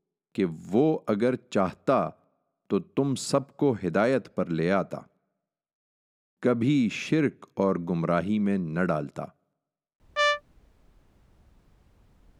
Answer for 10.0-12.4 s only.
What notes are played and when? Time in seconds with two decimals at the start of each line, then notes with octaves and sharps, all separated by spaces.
10.17 D5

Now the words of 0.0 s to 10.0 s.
کہ وہ اگر چاہتا تو تم سب کو ہدایت پر لے آتا، کبھی شرک اور گمراہی میں نہ ڈالتا۔